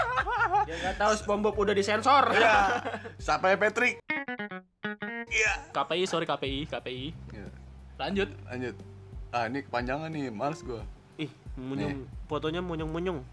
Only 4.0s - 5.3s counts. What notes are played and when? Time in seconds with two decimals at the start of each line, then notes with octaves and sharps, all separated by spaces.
4.10 D#4
4.16 C#4
4.28 B3
4.39 G#3
4.51 F#3
4.84 G#3
5.02 G#3
5.08 A#3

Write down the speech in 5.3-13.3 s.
Iya. KPI, sorry KPI, KPI. Ya, Lanjut. Lanjut. Ah, ini kepanjangan nih, males gua. Ih, munyung, fotonya munyung-munyung.